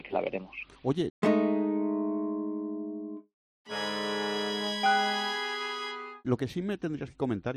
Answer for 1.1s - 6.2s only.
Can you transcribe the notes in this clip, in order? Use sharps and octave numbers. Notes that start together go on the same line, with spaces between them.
G#3 A3 D#4
G#2 D3 G#3 B5 G#6
B3 G4 G#4 G5 F#6